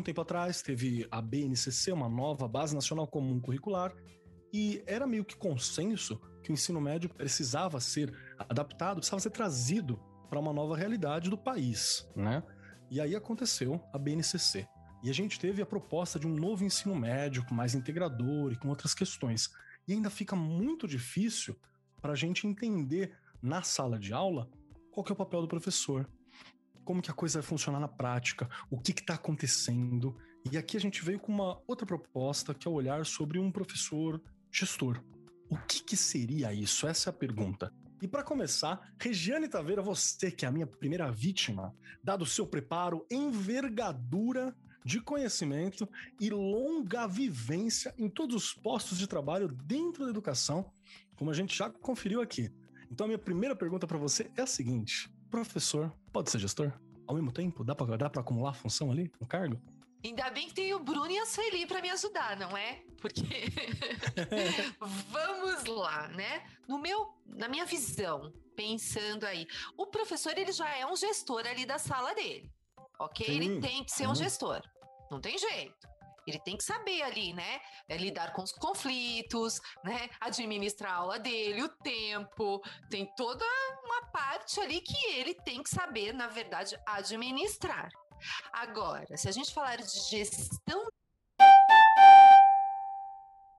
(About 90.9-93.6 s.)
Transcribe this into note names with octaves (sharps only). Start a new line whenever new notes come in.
G5
A5
G5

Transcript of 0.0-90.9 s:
tempo atrás teve a BNCC, uma nova Base Nacional Comum Curricular, e era meio que consenso que o ensino médio precisava ser adaptado, precisava ser trazido para uma nova realidade do país, né? E aí aconteceu a BNCC. E a gente teve a proposta de um novo ensino médio, mais integrador e com outras questões. E ainda fica muito difícil para a gente entender na sala de aula qual é o papel do professor, como que a coisa vai funcionar na prática, o que está acontecendo. E aqui a gente veio com uma outra proposta, que é o olhar sobre um professor gestor. O que, que seria isso? Essa é a pergunta. E para começar, Regiane Taveira, você que é a minha primeira vítima, dado o seu preparo, envergadura de conhecimento e longa vivência em todos os postos de trabalho dentro da educação, como a gente já conferiu aqui. Então a minha primeira pergunta para você é a seguinte: professor pode ser gestor? Ao mesmo tempo? Dá para acumular função ali no cargo? Ainda bem que tem o Bruno e a Sueli para me ajudar, não é? Porque vamos lá, né? No meu, na minha visão, pensando aí, o professor ele já é um gestor ali da sala dele, ok? Sim. Ele tem que ser um gestor, não tem jeito. Ele tem que saber ali, né? É, lidar com os conflitos, né? Administrar a aula dele, o tempo. Tem toda uma parte ali que ele tem que saber, na verdade, administrar. Agora, se a gente falar de gestão